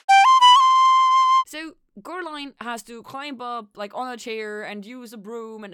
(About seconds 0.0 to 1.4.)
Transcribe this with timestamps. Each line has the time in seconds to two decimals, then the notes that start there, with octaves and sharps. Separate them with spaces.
0.09 G5
0.25 C6
0.41 B5
0.56 C#6
0.60 C6